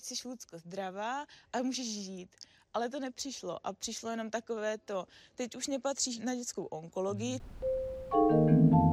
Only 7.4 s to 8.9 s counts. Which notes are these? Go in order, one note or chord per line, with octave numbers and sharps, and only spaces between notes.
C5
D#4 G#4 A4 F5 G5 C#6
D#3 A#3 A#4 D#5
D#3 E3 A3 B3 C4
F2 F5 A5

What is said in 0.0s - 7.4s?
jsi Lucko zdravá a můžeš žít. Ale to nepřišlo a přišlo jenom takové to, teď už nepatříš na dětskou onkologii,